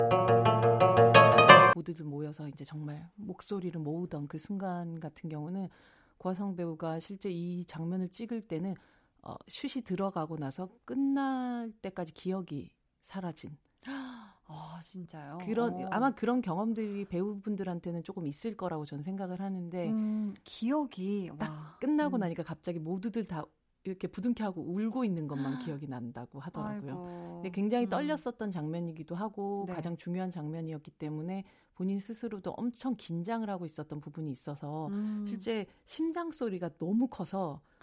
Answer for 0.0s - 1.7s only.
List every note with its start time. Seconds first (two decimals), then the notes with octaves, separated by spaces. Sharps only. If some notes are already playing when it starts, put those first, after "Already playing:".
Already playing: A#2
0.11 F#3
0.28 A#2
0.45 A3
0.62 A#2
0.80 F#3
0.97 A#2
1.14 A3 C#5 D#5
1.32 A#2
1.38 D#5
1.48 F#3 C5 D5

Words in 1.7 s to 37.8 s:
모두들 모여서 이제 정말 목소리를 모으던 그 순간 같은 경우는 고화성 배우가 실제 이 장면을 찍을 때는 어 슛이 들어가고 나서 끝날 때까지 기억이 사라진 아, 진짜요? 그런 오. 어. 아마 그런 경험들이 배우분들한테는 조금 있을 거라고 저는 생각을 하는데 음, 기억이 딱 와. 끝나고 음. 나니까 갑자기 모두들 다 이렇게 부둥켜 하고 울고 있는 것만 아. 기억이 난다고 하더라고요. 아이고. 근데 굉장히 음. 떨렸었던 장면이기도 하고 네. 가장 중요한 장면이었기 때문에 본인 스스로도 엄청 긴장을 하고 있었던 부분이 있어서 음. 실제 심장 소리가 너무 커서